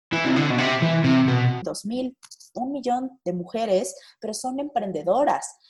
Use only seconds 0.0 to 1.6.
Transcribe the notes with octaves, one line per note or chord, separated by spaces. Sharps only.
E3
C3
D3
B2
C3
E3
C3
B2